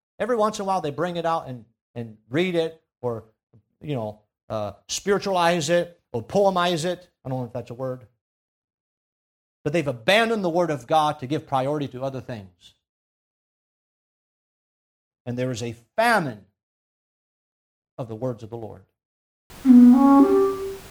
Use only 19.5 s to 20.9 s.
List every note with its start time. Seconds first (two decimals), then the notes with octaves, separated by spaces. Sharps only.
19.65 C#4
19.69 B3
19.93 C#4
20.21 G4